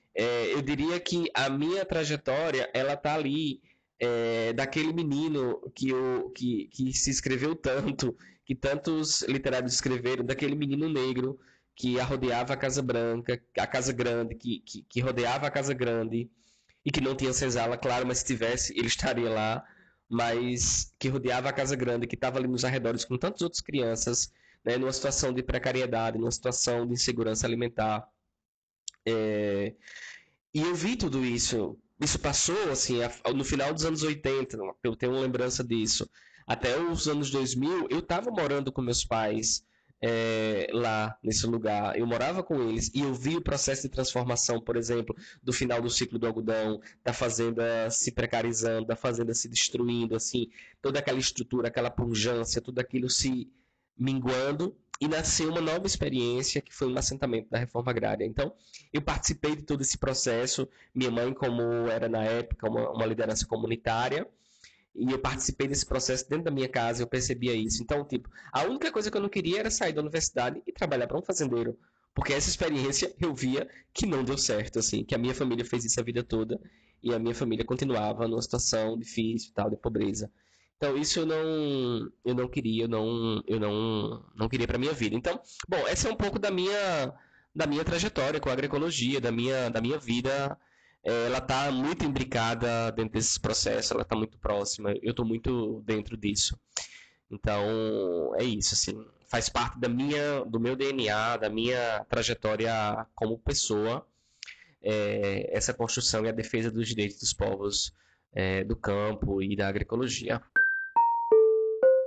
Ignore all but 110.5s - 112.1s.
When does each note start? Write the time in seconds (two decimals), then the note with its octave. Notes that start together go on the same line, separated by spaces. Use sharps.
110.56 G6
110.96 A#5
111.32 A4
111.83 C5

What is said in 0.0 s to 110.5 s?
É, eu diria que a minha trajetória, ela tá ali é, daquele menino que, o, que, que se escreveu tanto, que tantos literários escreveram, daquele menino negro que rodeava a Casa Branca, a Casa Grande, que, que, que rodeava a Casa Grande e que não tinha senzala, claro, mas se tivesse, ele estaria lá, mas que rodeava a Casa Grande, que estava ali nos arredores com tantas outras crianças, né, numa situação de precariedade, numa situação de insegurança alimentar. É... E eu vi tudo isso isso passou, assim, no final dos anos 80, eu tenho uma lembrança disso. Até os anos 2000, eu estava morando com meus pais é, lá, nesse lugar. Eu morava com eles e eu vi o processo de transformação, por exemplo, do final do ciclo do algodão, da fazenda se precarizando, da fazenda se destruindo, assim, toda aquela estrutura, aquela pujança, tudo aquilo se minguando e nasceu uma nova experiência que foi um assentamento da reforma agrária. Então, eu participei de todo esse processo. Minha mãe, como era na época uma, uma liderança comunitária, e eu participei desse processo dentro da minha casa, eu percebia isso. Então, tipo, a única coisa que eu não queria era sair da universidade e trabalhar para um fazendeiro, Porque essa experiência eu via que não deu certo, assim, que a minha família fez isso a vida toda e a minha família continuava numa situação difícil, tal, de pobreza. Então isso eu não eu não queria, eu não eu não não queria para minha vida. Então, bom, essa é um pouco da minha da minha trajetória com a agroecologia, da minha da minha vida. É, ela está muito imbricada dentro desses processos, ela está muito próxima. Eu estou muito dentro disso. Então é isso, assim, faz parte da minha do meu DNA, da minha trajetória como pessoa. É, essa construção e a defesa dos direitos dos povos é, do campo e da agroecologia.